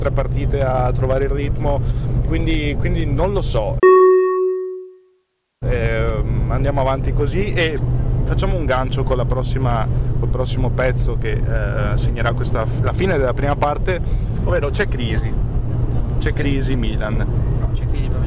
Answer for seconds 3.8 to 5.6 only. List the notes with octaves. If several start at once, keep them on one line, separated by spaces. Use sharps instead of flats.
F#4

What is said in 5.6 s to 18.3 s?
eh, andiamo avanti così e facciamo un gancio con la prossima, col prossimo pezzo che eh, segnerà questa, la fine della prima parte, ovvero c'è crisi, c'è crisi Milan, No, c'è crisi proprio